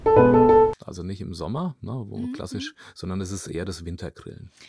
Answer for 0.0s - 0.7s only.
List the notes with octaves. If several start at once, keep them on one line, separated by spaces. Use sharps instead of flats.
A4
B2 G#3 B3 B4
A4
A4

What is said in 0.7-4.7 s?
Also nicht im Sommer, ne, wo mhm. klassisch, sondern es ist eher das Wintergrillen.